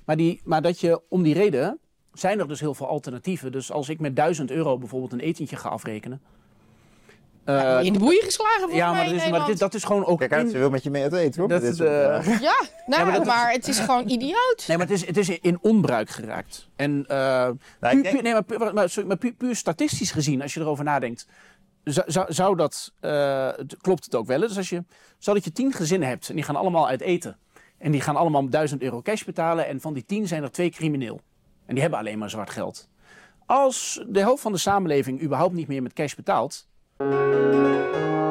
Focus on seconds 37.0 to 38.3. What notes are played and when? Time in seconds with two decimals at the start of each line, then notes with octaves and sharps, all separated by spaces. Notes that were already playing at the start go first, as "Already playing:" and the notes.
Already playing: C#3
37.11 C#4 F#4
37.32 B3 D#4
37.52 C#4 F#4
37.64 C#5
37.73 F#4 B4
37.93 D#3 G#4 C#5